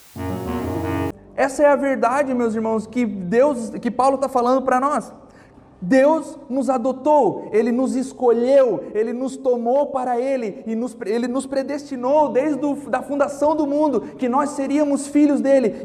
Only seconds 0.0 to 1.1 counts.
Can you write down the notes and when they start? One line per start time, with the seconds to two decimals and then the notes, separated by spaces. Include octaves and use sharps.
0.15 F#2 A#2
0.30 F#3
0.44 E2 A#2
0.60 F#2 D#4
0.74 E3
0.82 F#2
0.89 C#3